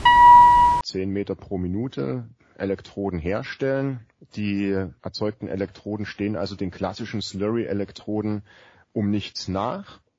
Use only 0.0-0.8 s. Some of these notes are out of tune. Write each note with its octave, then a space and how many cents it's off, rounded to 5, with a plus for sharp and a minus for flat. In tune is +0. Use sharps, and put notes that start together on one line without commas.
B5 -35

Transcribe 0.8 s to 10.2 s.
10 Meter pro Minute Elektroden herstellen. Die erzeugten Elektroden stehen also den klassischen Slurry-Elektroden um nichts nach.